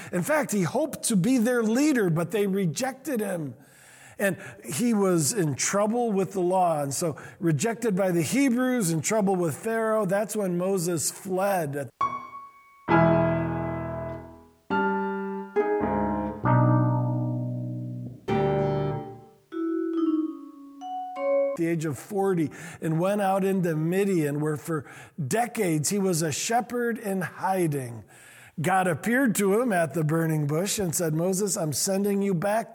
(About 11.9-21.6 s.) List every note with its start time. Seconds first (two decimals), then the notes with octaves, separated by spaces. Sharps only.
12.01 C#6
12.88 E1 E3 G#3 E4 G#5 F6
14.70 G3 A5 F6
15.56 D#4 G#4
15.80 D2 G#2
16.44 B1 D4 D#4
18.28 D2 A#2 D3 G3 G4 G5
19.52 E4 F#4
19.93 D#4 E4
20.06 C#4
20.81 F#5
21.16 C#4 C#5 C6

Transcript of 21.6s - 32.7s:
the age of 40 and went out into Midian, where for decades he was a shepherd in hiding. God appeared to him at the burning bush and said, Moses, I'm sending you back